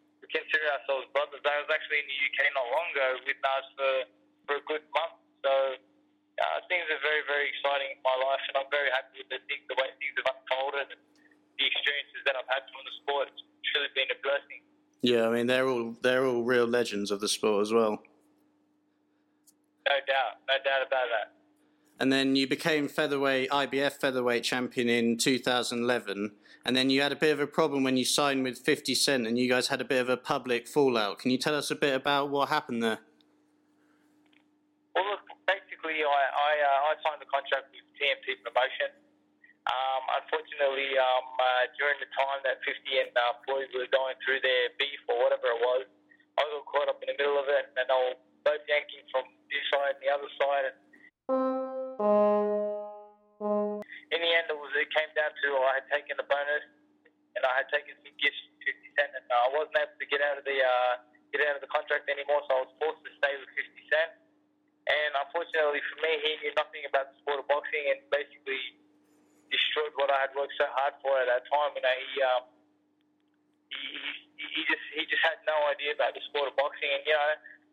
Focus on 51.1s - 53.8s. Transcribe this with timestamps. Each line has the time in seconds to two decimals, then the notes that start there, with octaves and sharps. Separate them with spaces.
51.29 C4
52.00 G#3
53.41 G#3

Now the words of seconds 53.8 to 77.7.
in the end, it was it came down to I had taken the bonus and I had taken some gifts from 50 Cent, and I wasn't able to get out of the uh, get out of the contract anymore, so I was forced to stay with 50 Cent. And unfortunately for me, he knew nothing about the sport of boxing and basically destroyed what I had worked so hard for at that time. You know, he um, he, he just he just had no idea about the sport of boxing, and you know